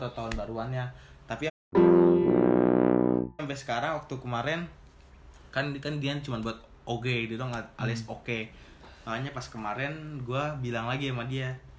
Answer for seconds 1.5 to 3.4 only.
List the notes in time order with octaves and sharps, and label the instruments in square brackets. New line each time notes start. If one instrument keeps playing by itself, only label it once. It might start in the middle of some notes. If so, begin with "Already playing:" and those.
[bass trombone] F2 [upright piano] F3 G3
[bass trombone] B1